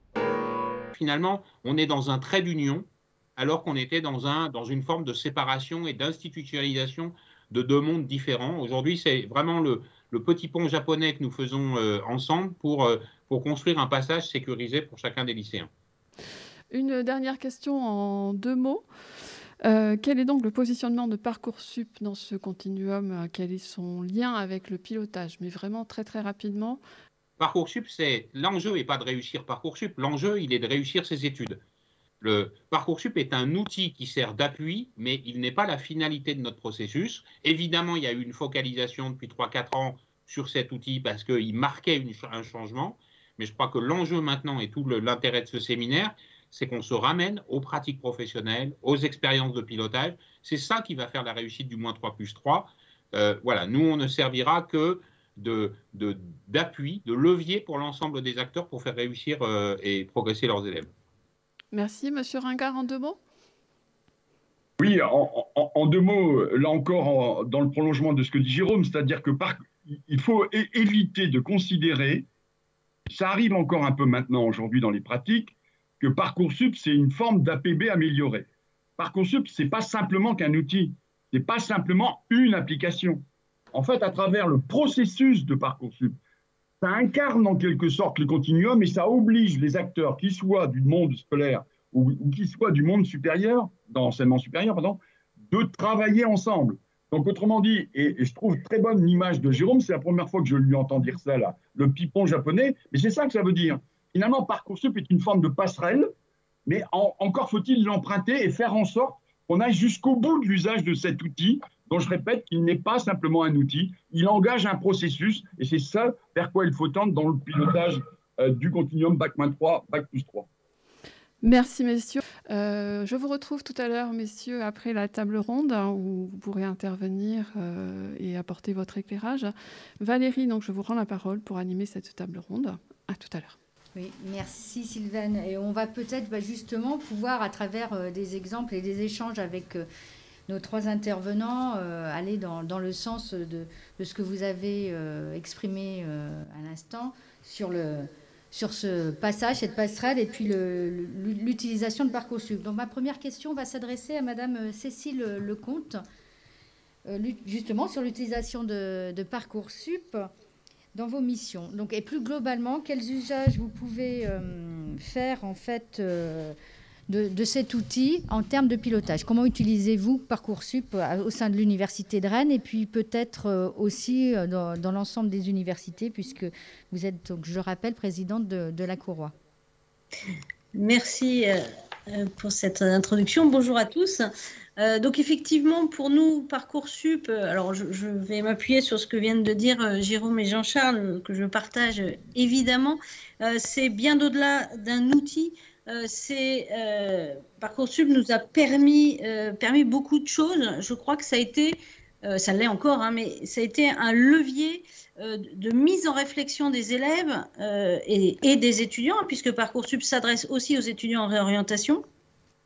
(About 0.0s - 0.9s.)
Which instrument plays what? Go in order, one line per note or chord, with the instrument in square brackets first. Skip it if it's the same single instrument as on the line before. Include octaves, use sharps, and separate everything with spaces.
[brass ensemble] A#2 B4 C#5 [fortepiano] D#3 G#3 A#3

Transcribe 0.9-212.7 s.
Finalement, on est dans un trait d'union alors qu'on était dans, un, dans une forme de séparation et d'institutionnalisation de deux mondes différents. Aujourd'hui, c'est vraiment le, petit pont japonais que nous faisons euh, ensemble pour, euh, pour construire un passage sécurisé pour chacun des lycéens. Une dernière question en deux mots. Euh, quel est donc le positionnement de Parcoursup dans ce continuum Quel est son lien avec le pilotage Mais vraiment très très rapidement? Parcoursup, c'est l'enjeu n'est pas de réussir Parcoursup, l'enjeu il est de réussir ses études. Le Parcoursup est un outil qui sert d'appui, mais il n'est pas la finalité de notre processus. Évidemment, il y a eu une focalisation depuis 3-4 ans sur cet outil parce qu'il marquait un changement, mais je crois que l'enjeu maintenant et tout l'intérêt de ce séminaire, c'est qu'on se ramène aux pratiques professionnelles, aux expériences de pilotage. C'est ça qui va faire la réussite du moins 3 plus 3. Euh, voilà, nous, on ne servira que d'appui, de, de, de levier pour l'ensemble des acteurs pour faire réussir euh, et progresser leurs élèves. Merci. Monsieur Ringard, en deux mots? Oui, en, en, en, deux mots, là encore, en, dans le prolongement de ce que dit Jérôme, c'est-à-dire que par, il faut éviter de considérer, ça arrive encore un peu maintenant aujourd'hui dans les pratiques, que Parcoursup, c'est une forme d'APB améliorée. Parcoursup, c'est pas simplement qu'un outil, C'est pas simplement une application. En fait, à travers le processus de Parcoursup, ça incarne en quelque sorte le continuum et ça oblige les acteurs, qui soient du monde scolaire ou, ou qui soient du monde supérieur, dans l'enseignement supérieur, pardon, de travailler ensemble. Donc, autrement dit, et, je trouve très bonne l'image de Jérôme, c'est la première fois que je lui entends dire ça, là, le pipon japonais, mais c'est ça que ça veut dire. Finalement, Parcoursup est une forme de passerelle, mais encore faut-il l'emprunter et faire en sorte qu'on aille jusqu'au bout de l'usage de cet outil, dont je répète qu'il n'est pas simplement un outil, il engage un processus, et c'est ça vers quoi il faut tendre dans le pilotage euh, du continuum Bac-3, Bac plus 3. Merci messieurs. Euh, je vous retrouve tout à l'heure messieurs après la table ronde hein, où vous pourrez intervenir euh, et apporter votre éclairage. Valérie, donc je vous rends la parole pour animer cette table ronde. À tout à l'heure. Merci Sylvaine. Et on va peut-être bah, justement pouvoir, à travers euh, des exemples et des échanges avec nos trois intervenants, aller dans, le sens de, ce que vous avez exprimé à l'instant sur ce passage, cette passerelle, et puis l'utilisation de Parcoursup. Donc ma première question va s'adresser à Madame euh, Cécile Lecomte, euh, justement sur l'utilisation de, Parcoursup dans vos missions. Donc, et plus globalement, quels usages vous pouvez euh, faire en fait de, cet outil en termes de pilotage? Comment utilisez-vous Parcoursup euh, au sein de l'Université de Rennes et puis peut-être euh, aussi euh, dans, l'ensemble des universités, puisque vous êtes, donc, je rappelle, présidente de, la Courroie? Merci pour cette introduction. Bonjour à tous. Donc effectivement, pour nous, Parcoursup, alors je, vais m'appuyer sur ce que viennent de dire Jérôme et Jean-Charles, que je partage évidemment. c'est bien au-delà d'un outil, euh, euh, Parcoursup nous a permis, euh, permis beaucoup de choses. Je crois que ça a été, ça l'est encore, hein, mais ça a été un levier de mise en réflexion des élèves et, des étudiants, puisque Parcoursup s'adresse aussi aux étudiants en réorientation.